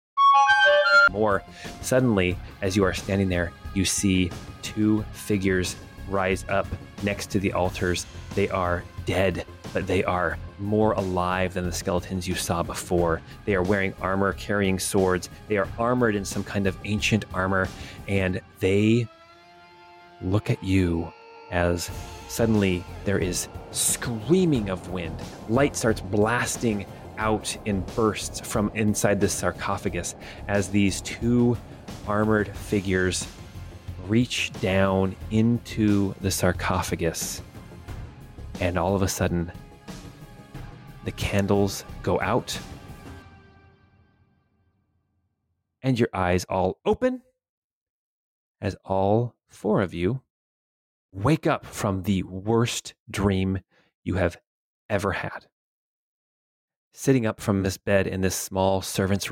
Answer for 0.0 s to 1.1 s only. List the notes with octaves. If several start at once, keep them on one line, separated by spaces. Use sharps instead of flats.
C#6
G#5
G6
D5
F6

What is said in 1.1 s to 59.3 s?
more suddenly as you are standing there you see two figures rise up next to the altars. They are dead, but they are more alive than the skeletons you saw before. They are wearing armor, carrying swords. They are armored in some kind of ancient armor, and they look at you as suddenly there is screaming of wind. Light starts blasting out in bursts from inside this sarcophagus as these two armored figures reach down into the sarcophagus, and all of a sudden, the candles go out, and your eyes all open as all four of you wake up from the worst dream you have ever had. Sitting up from this bed in this small servant's